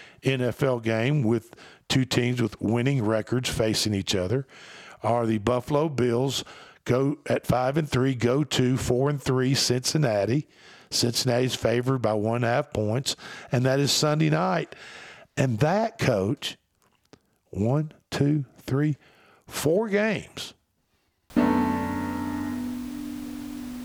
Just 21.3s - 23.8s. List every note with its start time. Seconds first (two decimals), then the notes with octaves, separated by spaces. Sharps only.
21.36 F#2 D3 A3 B3 D4